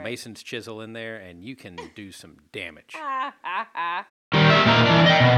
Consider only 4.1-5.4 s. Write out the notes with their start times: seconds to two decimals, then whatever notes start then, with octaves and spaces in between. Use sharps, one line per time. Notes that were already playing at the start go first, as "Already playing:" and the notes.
4.33 D#3 G3
4.50 G#4 E5
4.66 A#2 A#3 D#4 A#5
4.86 E3 D4
5.06 D#5 G5
5.20 B2